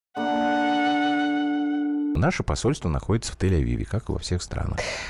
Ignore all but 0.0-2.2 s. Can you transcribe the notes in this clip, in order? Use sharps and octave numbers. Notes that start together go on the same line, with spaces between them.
D3 A#3 F#5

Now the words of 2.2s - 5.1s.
Наше посольство находится в Тель-Авиве, как и во всех странах.